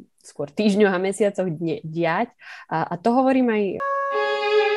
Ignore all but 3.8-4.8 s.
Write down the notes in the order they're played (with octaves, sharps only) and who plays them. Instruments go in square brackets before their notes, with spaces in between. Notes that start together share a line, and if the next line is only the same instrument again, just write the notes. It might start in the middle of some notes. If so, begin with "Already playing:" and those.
Already playing: [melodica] C#5
[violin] G#4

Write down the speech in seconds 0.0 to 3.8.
skôr týždňoch a mesiacoch diať. A, to hovorím aj